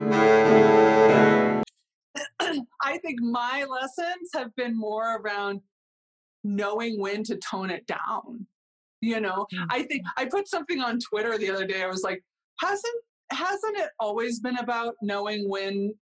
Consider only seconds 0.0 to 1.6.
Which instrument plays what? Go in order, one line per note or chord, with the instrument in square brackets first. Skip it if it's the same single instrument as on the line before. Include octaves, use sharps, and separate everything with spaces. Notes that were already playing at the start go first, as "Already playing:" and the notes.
Already playing: [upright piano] D3 A3 E4 G#4
[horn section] A2
[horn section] A2 [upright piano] D3 A3 E4 G#4
[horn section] B2 [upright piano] D3 A3 E4 G#4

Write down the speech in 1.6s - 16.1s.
I think my lessons have been more around knowing when to tone it down you know mm-hmm. i think i put something on twitter the other day i was like hasn't hasn't it always been about knowing when